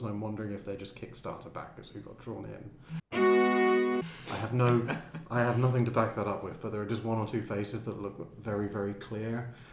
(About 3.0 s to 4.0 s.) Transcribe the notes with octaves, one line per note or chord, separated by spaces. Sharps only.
G#3 B3 F#4